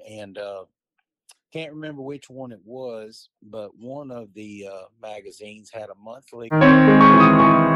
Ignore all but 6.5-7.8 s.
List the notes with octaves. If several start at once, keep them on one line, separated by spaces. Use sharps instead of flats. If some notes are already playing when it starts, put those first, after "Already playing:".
Already playing: D#3
C4 C#5
G#3
C#6
E3
D#6
E3 C#6